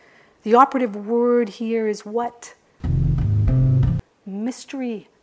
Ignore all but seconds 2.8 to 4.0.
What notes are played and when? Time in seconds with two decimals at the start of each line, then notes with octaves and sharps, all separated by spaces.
2.84 F1 D#3
3.18 D#2 G#2
3.47 G#2 C3
3.83 D3 E3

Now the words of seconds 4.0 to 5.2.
Mystery,